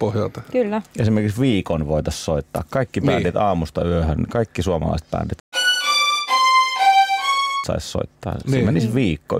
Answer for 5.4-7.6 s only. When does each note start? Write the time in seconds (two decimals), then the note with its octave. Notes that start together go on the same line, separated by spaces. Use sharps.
5.54 F#6
5.85 D6
6.28 C6
6.78 G5
7.22 C#6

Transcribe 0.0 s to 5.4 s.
pohjalta. Kyllä. Esimerkiksi viikon voitaisiin soittaa. Kaikki bändit niin. aamusta yöhön, kaikki suomalaiset bändit